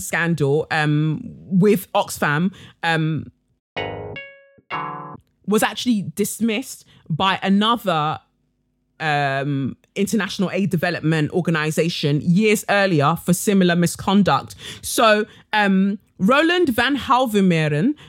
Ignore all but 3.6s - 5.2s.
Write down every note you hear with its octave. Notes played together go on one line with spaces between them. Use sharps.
G#1 F2 B4 F#5 G#5 A#5
C#5
D3 E3 F#3 C#5 F5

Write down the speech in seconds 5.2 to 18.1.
was actually dismissed by another um, international aid development organization years earlier for similar misconduct. So um, Roland van Hauwermeiren